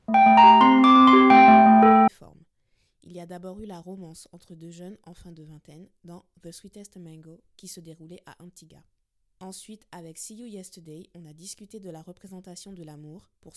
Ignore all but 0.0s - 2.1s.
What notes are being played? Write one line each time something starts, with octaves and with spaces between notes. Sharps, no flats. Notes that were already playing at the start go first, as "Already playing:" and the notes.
A3
G5
A3
A#5
G4
C4 C6
C4
D6
C4
C6
G4
A3 G5
A3
A3
A4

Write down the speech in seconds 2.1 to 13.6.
formes. Il y a d'abord eu la romance entre deux jeunes en fin de vingtaine dans The Sweetest Mango qui se déroulait à Antigua. Ensuite, avec See You Yesterday, on a discuté de la représentation de l'amour pour